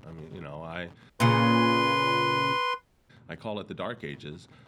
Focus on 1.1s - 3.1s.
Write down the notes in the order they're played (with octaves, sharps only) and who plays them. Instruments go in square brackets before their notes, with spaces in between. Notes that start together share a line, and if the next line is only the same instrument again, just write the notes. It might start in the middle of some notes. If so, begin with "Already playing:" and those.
[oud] A#2 C#3 [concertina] B4 C6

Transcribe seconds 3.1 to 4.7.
I call it the dark ages,